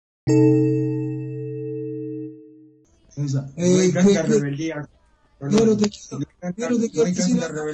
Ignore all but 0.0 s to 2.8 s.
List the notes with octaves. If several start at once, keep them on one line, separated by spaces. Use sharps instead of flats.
C3 D#4 A4